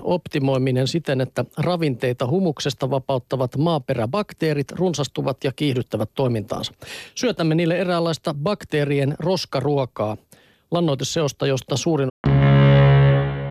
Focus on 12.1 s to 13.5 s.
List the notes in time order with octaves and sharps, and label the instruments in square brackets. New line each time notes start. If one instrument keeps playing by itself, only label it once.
[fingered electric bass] C#2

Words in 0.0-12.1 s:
optimoiminen siten, että ravinteita humuksesta vapauttavat maaperäbakteerit runsastuvat ja kiihdyttävät toimintaansa. Syötämme niille eräänlaista bakteerien roskaruokaa, lannoiteseosta, josta suurin